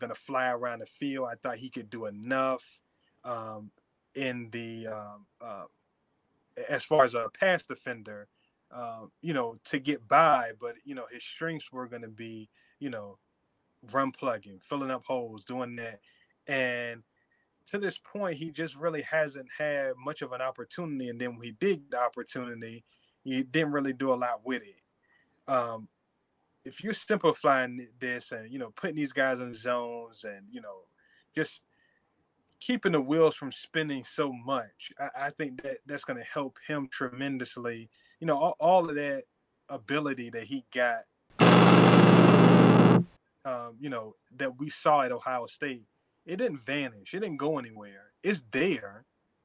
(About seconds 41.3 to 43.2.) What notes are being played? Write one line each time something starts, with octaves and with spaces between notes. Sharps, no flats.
G#2 B2 D3 F3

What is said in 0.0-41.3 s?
going to fly around the field, I thought he could do enough um, in the um, uh, as far as a pass defender, uh, you know, to get by. But you know, his strengths were going to be, you know, run plugging, filling up holes, doing that, and to this point, he just really hasn't had much of an opportunity. And then when he did the opportunity, he didn't really do a lot with it. Um, if you're simplifying this and you know putting these guys in zones and you know just keeping the wheels from spinning so much, I, I think that that's going to help him tremendously. You know, all, all, of that ability that he got,